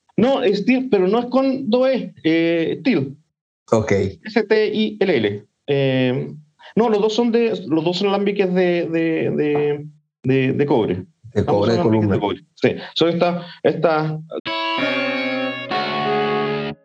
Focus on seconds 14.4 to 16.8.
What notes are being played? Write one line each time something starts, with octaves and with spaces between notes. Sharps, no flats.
E4 C#5
B2 C4 C#4 D#5
D2 G#3 F#4
G#4